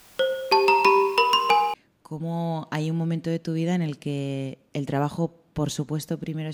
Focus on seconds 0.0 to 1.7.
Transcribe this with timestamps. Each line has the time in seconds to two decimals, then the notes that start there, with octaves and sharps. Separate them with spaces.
0.19 C5
0.51 G4 A5
0.68 A#5
0.85 G4 B5
1.18 A#4 B5
1.33 C6
1.50 A#4 G#5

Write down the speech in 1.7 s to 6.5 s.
Cómo hay un momento de tu vida en el que el trabajo, por supuesto, primero